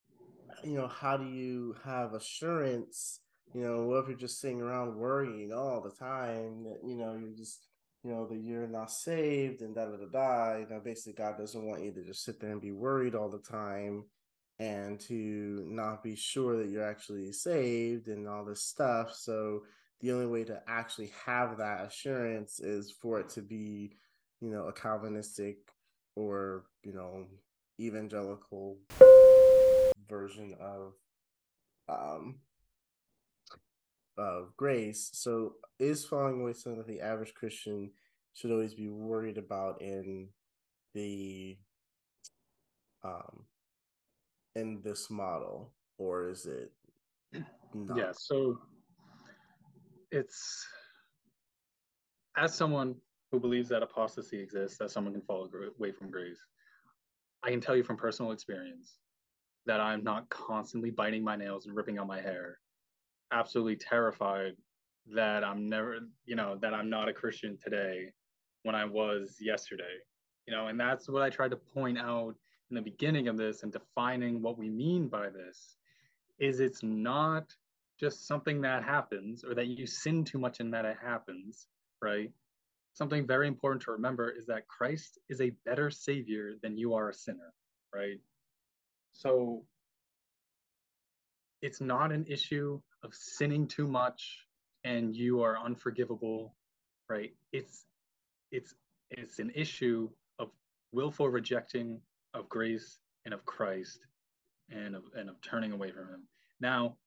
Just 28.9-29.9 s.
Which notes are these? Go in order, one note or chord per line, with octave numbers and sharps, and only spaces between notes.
C5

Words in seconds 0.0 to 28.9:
you know, how do you have assurance? You know, what if you're just sitting around worrying all the time that, you know, you're just, you know, that you're not saved and da da da da. You know, basically, God doesn't want you to just sit there and be worried all the time and to not be sure that you're actually saved and all this stuff. So the only way to actually have that assurance is for it to be, you know, a Calvinistic or, you know, evangelical